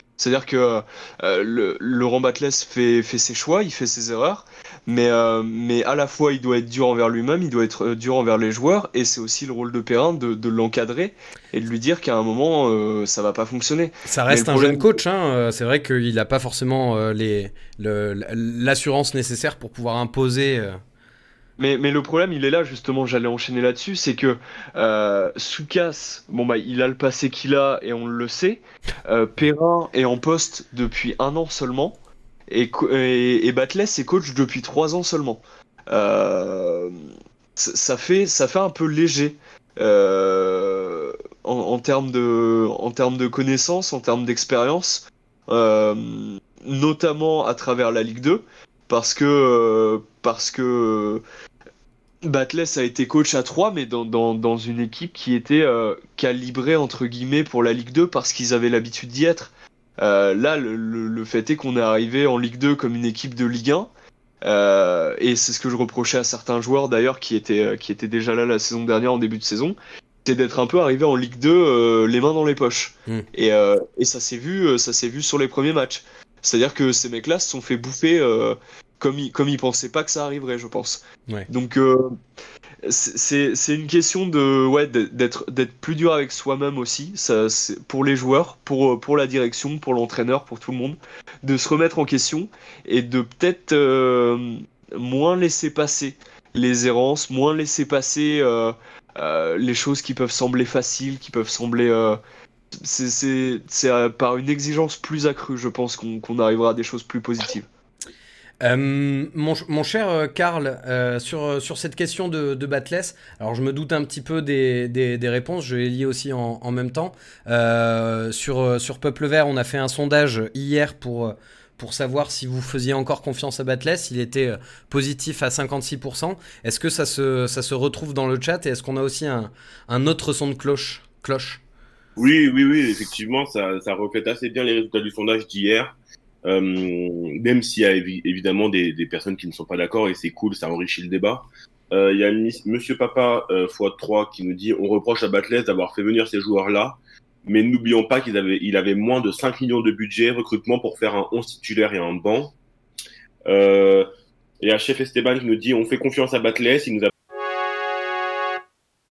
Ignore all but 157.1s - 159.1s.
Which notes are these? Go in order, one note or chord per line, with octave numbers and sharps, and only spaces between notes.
F#4 G#4 C#5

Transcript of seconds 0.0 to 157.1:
C'est-à-dire que euh, Laurent Batles fait, fait ses choix, il fait ses erreurs, mais, euh, mais à la fois il doit être dur envers lui-même, il doit être dur envers les joueurs, et c'est aussi le rôle de Perrin de, de l'encadrer et de lui dire qu'à un moment ça va pas fonctionner. Ça reste un jeune coach, hein, c'est vrai qu'il n'a pas forcément les, l'assurance nécessaire pour pouvoir imposer. Mais, mais le problème, il est là, justement, j'allais enchaîner là-dessus, c'est que euh, Soukas, bon bah, il a le passé qu'il a et on le sait. Euh, Perrin est en poste depuis un an seulement. Et, et, et Batles est coach depuis trois ans seulement. Euh, ça, fait, ça fait un peu léger. Euh, en, termes de, en de connaissances, en termes d'expérience, euh, notamment à travers la Ligue 2, parce que parce que Batles a été coach à 3, mais dans, dans, dans une équipe qui était calibrée entre guillemets pour la Ligue 2 parce qu'ils avaient l'habitude d'y être. Euh, là, le, le, fait est qu'on est arrivé en Ligue 2 comme une équipe de Ligue 1. Euh, et c'est ce que je reprochais à certains joueurs d'ailleurs qui étaient, euh, qui étaient déjà là la saison dernière en début de saison. C'est d'être un peu arrivé en Ligue 2 euh, les mains dans les poches. Mm. Et, et ça s'est vu, ça s'est vu sur les premiers matchs. C'est-à-dire que ces mecs-là se sont fait bouffer comme ils, comme ils pensaient pas que ça arriverait, je pense. Donc euh, c'est une question de ouais d'être d'être plus dur avec soi-même aussi, ça pour les joueurs, pour pour la direction, pour l'entraîneur, pour tout le monde, de se remettre en question et de peut-être euh, moins laisser passer les errances, moins laisser passer euh, les choses qui peuvent sembler faciles, qui peuvent sembler c'est par une exigence plus accrue, je pense qu'on arrivera à des choses plus positives. Euh, mon, cher euh, Karl, euh, sur, sur cette question de, Batless, alors je me doute un petit peu des, des, réponses, je les lis aussi en, en même temps. sur, sur Peuple Vert, on a fait un sondage hier pour, pour savoir si vous faisiez encore confiance à Batless. Il était positif à 56%. Est-ce que ça se, ça se retrouve dans le chat et est-ce qu'on a aussi un, un autre son de cloche, cloche? Oui, oui, oui, effectivement, ça, ça reflète assez bien les résultats du sondage d'hier. Euh, même s'il y a évidemment des, personnes qui ne sont pas d'accord et c'est cool, ça enrichit le débat. Euh, il y a Monsieur Papa euh, x3 qui nous dit on reproche à Batles d'avoir fait venir ces joueurs-là, mais n'oublions pas qu'il avait, il avait moins de 5 millions de budget recrutement pour faire un 11 titulaire et un banc. Euh, et à Chef Esteban qui nous dit on fait confiance à Batles, il nous a